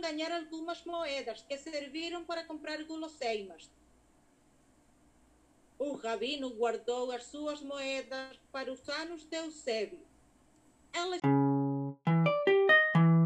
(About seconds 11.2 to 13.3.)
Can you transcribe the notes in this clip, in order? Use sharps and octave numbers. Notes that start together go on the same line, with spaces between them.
C#3
E3
D5
G4
D#5
E3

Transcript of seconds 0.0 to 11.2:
ganhar algumas moedas que serviram para comprar guloseimas. O rabino guardou as suas moedas para os anos de Eusébio. Ele